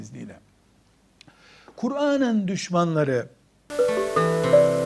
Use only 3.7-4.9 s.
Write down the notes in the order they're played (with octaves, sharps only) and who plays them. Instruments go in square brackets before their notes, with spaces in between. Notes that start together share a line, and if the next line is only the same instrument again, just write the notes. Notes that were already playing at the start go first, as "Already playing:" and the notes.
Already playing: [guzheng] D4
[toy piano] B4
[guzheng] A3
[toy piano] G4
[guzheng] E3 [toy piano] A4
[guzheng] C3
[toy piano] D5